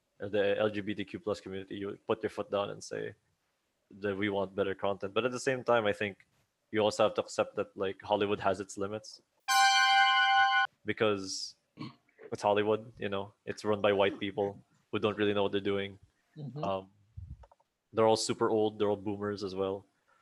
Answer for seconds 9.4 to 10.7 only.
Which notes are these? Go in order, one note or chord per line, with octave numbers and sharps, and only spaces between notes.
G5 C6 F#6 G6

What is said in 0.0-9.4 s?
the LGBTQ plus community, you put your foot down and say that we want better content. But at the same time, I think you also have to accept that like Hollywood has its limits